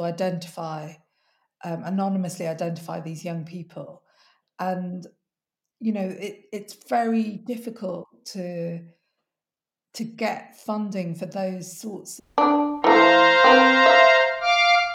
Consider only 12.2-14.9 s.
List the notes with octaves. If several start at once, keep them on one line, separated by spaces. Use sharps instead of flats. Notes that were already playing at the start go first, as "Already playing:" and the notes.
D4
E3 A3 C5 F5 A#5
C4 B4
E5
F5 D6 F6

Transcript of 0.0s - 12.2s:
identify um, anonymously identify these young people. And you know it, it's very difficult to to get funding for those sorts